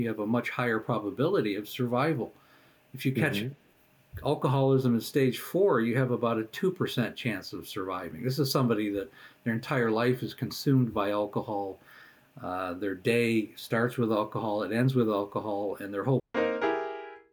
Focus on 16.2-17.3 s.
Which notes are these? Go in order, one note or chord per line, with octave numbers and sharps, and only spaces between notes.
A#3 C4 D#4 A#4
E4 G4 G#4 A#4